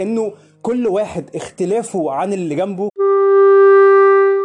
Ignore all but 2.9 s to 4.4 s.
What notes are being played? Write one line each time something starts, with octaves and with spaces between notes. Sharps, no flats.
G4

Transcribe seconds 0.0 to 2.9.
إنه كل واحد اختلافه عن اللي جنبه